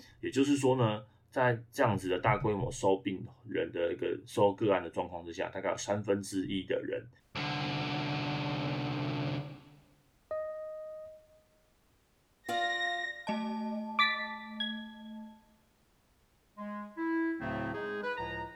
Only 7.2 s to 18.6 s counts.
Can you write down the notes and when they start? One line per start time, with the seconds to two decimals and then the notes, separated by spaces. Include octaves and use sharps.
7.35 C2 D3
10.31 D#5
12.49 F4 D5 F5 A#6
13.27 A3 D#5 A5
13.99 D6 A6 B6
14.60 G#6
16.57 G#3
16.98 E4
17.40 D2 A2 C#3 F#3 A3 C4
17.75 G#3 D#4 G#4
18.03 B4
18.17 C#2 A2 F3 A#5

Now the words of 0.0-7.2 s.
也就是说呢，在这样子的大规模收病人的一个收个案的状况之下，大概有三分之一的人，